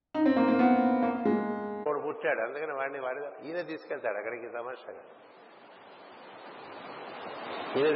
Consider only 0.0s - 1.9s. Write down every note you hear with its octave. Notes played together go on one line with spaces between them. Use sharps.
D#4
C4
A#3
A#3
B3
A#3
G#3